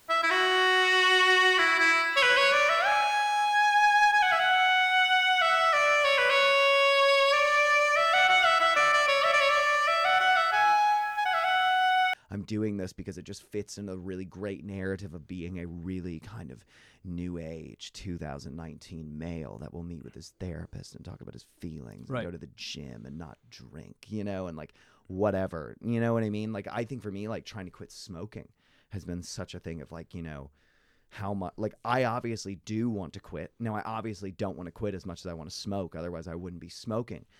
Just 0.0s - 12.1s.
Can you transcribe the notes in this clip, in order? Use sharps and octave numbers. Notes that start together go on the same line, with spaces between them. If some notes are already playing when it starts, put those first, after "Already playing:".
E5
E4
F#4
E4
E4
C#5
B4
C#5
D5
E5
G#5
G#5
F#5
E5
F#5
E5
D5
C#5
B4
C#5
D5
E5
F#5
F#5
E5
E5
D5
D5
C#5
E5
D5
C#5
D5
E5
F#5
F#5
E5
G#5
G#5
F#5
E5
F#5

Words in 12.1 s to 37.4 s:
I'm doing this because it just fits in a really great narrative of being a really kind of new age 2019 male that will meet with his therapist and talk about his feelings Right. and go to the gym and not drink, you know, and like whatever. You know what I mean? Like, I think for me, like, trying to quit smoking has been such a thing of like, you know, how much like I obviously do want to quit. Now I obviously don't want to quit as much as I want to smoke, otherwise I wouldn't be smoking.